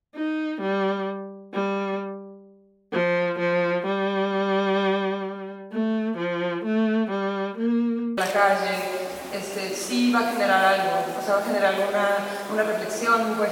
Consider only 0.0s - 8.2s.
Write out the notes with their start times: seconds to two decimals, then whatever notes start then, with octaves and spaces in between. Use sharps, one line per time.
0.15 D#4
0.61 G3
1.54 G3
2.93 F3
3.39 F3
3.86 G3
5.72 A3
6.18 F3
6.64 A3
7.11 G3
7.58 A#3